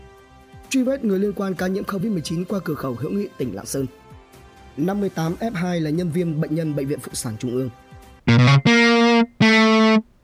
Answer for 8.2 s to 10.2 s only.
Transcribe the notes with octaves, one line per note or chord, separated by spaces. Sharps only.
A#2
B2
C#3
A#3
A3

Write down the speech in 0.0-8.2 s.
Truy vết người liên quan ca nhiễm COVID-19 qua cửa khẩu Hữu Nghị, tỉnh Lạng Sơn. 58 F2 là nhân viên bệnh nhân Bệnh viện Phụ sản Trung ương.